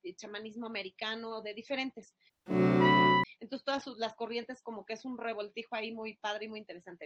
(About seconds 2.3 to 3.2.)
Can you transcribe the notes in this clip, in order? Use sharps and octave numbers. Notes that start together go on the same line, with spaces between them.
D2 C3 F#3
B5